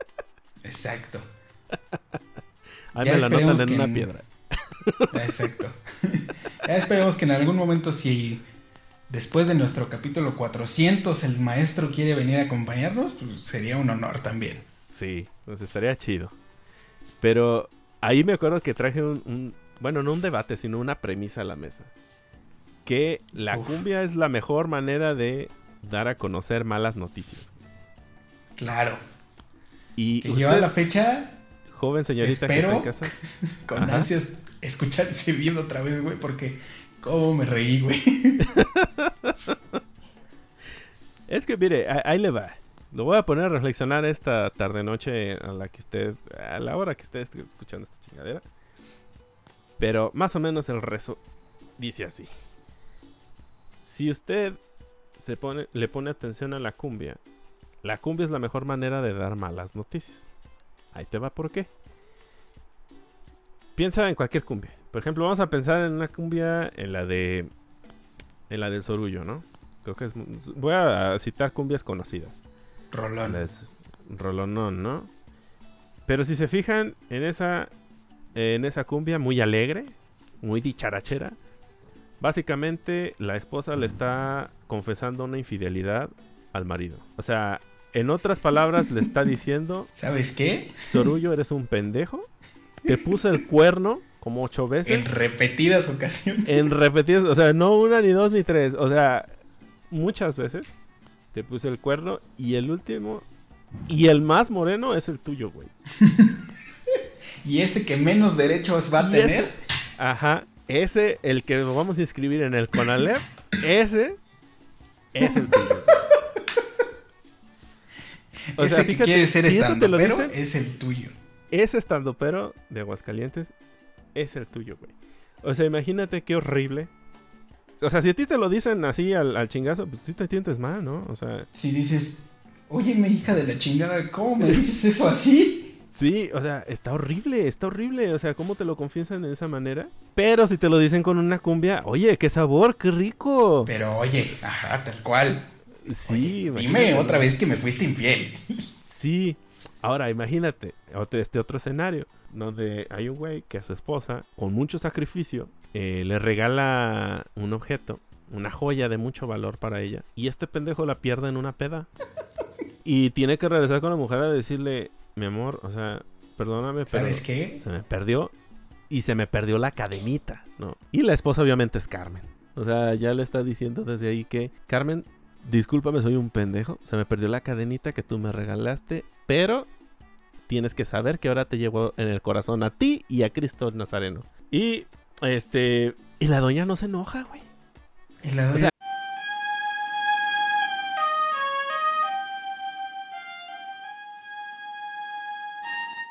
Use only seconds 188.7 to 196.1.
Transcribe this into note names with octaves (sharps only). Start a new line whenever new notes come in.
G5
G#5
G#5
G#5
G5
D#5
C#5
D#5
G5
F5
G5
G#5
G#5
G#5
A#5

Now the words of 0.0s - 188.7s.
Exacto. Ahí me la notan en una piedra. Exacto. ya esperemos que en algún momento si después de nuestro capítulo 400 el maestro quiere venir a acompañarnos, pues sería un honor también. Sí, pues estaría chido. Pero ahí me acuerdo que traje un, bueno, no un debate, sino una premisa a la mesa. Que la cumbia es la mejor manera de dar a conocer malas noticias. Claro. Y que lleva la fecha. Joven señorita que está en casa. Con ansias escuchar ese video otra vez, güey, porque cómo me reí, güey. es que mire, ahí le va. Lo voy a poner a reflexionar esta tarde noche a la que usted, a la hora que esté escuchando esta chingadera. Pero más o menos el rezo dice así. Si usted se pone, le pone atención a la cumbia, la cumbia es la mejor manera de dar malas noticias. Ahí te va por qué. Piensa en cualquier cumbia. Por ejemplo, vamos a pensar en una cumbia en la de en la del Sorullo, ¿no? Creo que es voy a citar cumbias conocidas. Rolón. rolonón, ¿no? Pero si se fijan en esa, en esa cumbia muy alegre, muy dicharachera, básicamente la esposa le está confesando una infidelidad al marido. O sea, en otras palabras le está diciendo... ¿Sabes qué? Sorullo, eres un pendejo. Te puse el cuerno como ocho veces. En repetidas ocasiones. En repetidas, o sea, no una, ni dos, ni tres. O sea, muchas veces te puse el cuerno y el último y el más moreno es el tuyo, güey. y ese que menos derechos va a tener. ajá, ese, el que vamos a inscribir en el Conalep, ese es el tuyo. O sea, fíjate, quiere ser si eso te lo dicen, es el tuyo. Ese estando pero de Aguascalientes es el tuyo, güey. O sea, imagínate qué horrible o sea, si a ti te lo dicen así al, chingazo, pues sí te sientes mal, ¿no? O sea. Si dices, oye, mi hija de la chingada, ¿cómo me dices eso así? Sí, o sea, está horrible, está horrible. O sea, ¿cómo te lo confiesan de esa manera? Pero si te lo dicen con una cumbia, oye, qué sabor, qué rico. Pero oye, ajá, tal cual. Sí, dime otra vez que me fuiste infiel. Sí, Ahora, imagínate este otro escenario donde hay un güey que a su esposa, con mucho sacrificio, eh, le regala un objeto, una joya de mucho valor para ella, y este pendejo la pierde en una peda. Y tiene que regresar con la mujer a decirle, mi amor, o sea, perdóname, pero ¿Sabes qué? se me perdió y se me perdió la cadenita, ¿no? Y la esposa obviamente es Carmen. O sea, ya le está diciendo desde ahí que, Carmen, discúlpame, soy un pendejo, se me perdió la cadenita que tú me regalaste, pero tienes que saber que ahora te llevo en el corazón a ti y a Cristo Nazareno. Y este, y la doña no se enoja, güey. Y la doña